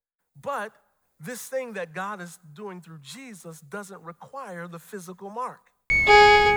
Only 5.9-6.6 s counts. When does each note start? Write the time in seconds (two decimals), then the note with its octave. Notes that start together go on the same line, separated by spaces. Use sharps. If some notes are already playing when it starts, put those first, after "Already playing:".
Already playing: C#7
6.07 G#4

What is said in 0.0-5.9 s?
But this thing that God is doing through Jesus doesn't require the physical mark